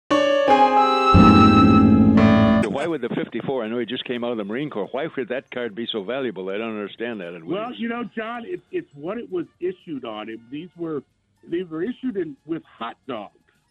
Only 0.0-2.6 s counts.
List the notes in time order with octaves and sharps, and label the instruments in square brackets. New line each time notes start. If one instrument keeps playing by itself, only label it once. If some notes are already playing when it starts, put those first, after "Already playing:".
[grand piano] D4 C#5
[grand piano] C4 G#4 [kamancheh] G#5
[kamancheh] G4 E6
[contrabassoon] A1 [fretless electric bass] F2 G#2 A#3
[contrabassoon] A1
[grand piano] A2 [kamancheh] D5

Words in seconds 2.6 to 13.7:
you, why would the 54, I know he just came out of the Marine Corps, why would that card be so valuable? I don't understand that. And Well, you know, John, it, it's what it was issued on. It, these were they were issued in with hot dogs.